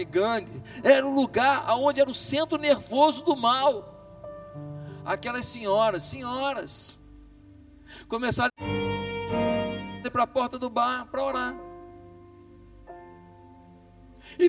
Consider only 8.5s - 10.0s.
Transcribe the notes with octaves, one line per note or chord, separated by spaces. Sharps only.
G#1 G2 D3 A#4
G#1 G2 F3 A#3 D#4 A#4